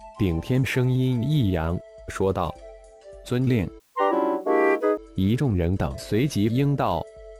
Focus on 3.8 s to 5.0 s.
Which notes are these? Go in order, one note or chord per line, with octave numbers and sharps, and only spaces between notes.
D4 G4 B4 A#5 C6
F#3 G3 C#4 D4 E4 F4
G#3 A#3 D4 E4 F#4 G4
D#4 G#4 B4